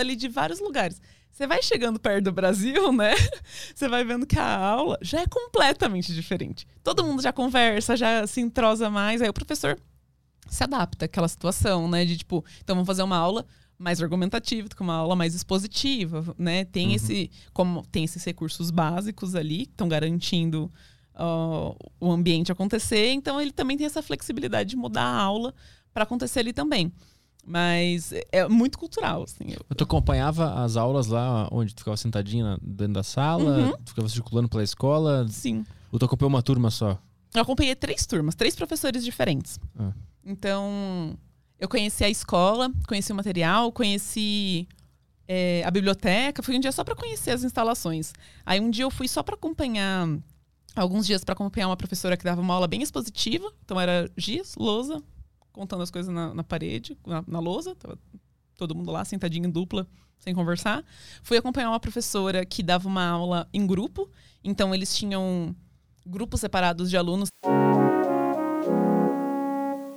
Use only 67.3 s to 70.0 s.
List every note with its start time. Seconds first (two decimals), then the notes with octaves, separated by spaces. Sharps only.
67.44 C#3 G#3 C#4 F#4 A#4
67.74 D#4 F#4
68.05 C#4 F4
68.35 D#4
68.64 F3 G#3 B3 C#4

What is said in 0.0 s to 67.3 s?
ali de vários lugares. Você vai chegando perto do Brasil, né? Você vai vendo que a aula já é completamente diferente. Todo mundo já conversa, já se entrosa mais. Aí o professor se adapta àquela situação, né? De tipo, então vamos fazer uma aula mais argumentativa, com uma aula mais expositiva, né? Tem uhum. esse, como tem esses recursos básicos ali que estão garantindo uh, o ambiente acontecer. Então ele também tem essa flexibilidade de mudar a aula para acontecer ali também. Mas é muito cultural, assim. Eu... Tu acompanhava as aulas lá onde tu ficava sentadinha dentro da sala? Uhum. Tu ficava circulando pela escola? Sim. Ou tu acompanhou uma turma só? Eu acompanhei três turmas, três professores diferentes. Ah. Então, eu conheci a escola, conheci o material, conheci é, a biblioteca. Fui um dia só para conhecer as instalações. Aí um dia eu fui só para acompanhar, alguns dias para acompanhar uma professora que dava uma aula bem expositiva. Então era giz, lousa, contando as coisas na, na parede, na, na lousa. Tava todo mundo lá, sentadinho em dupla, sem conversar. Fui acompanhar uma professora que dava uma aula em grupo. Então, eles tinham grupos separados de alunos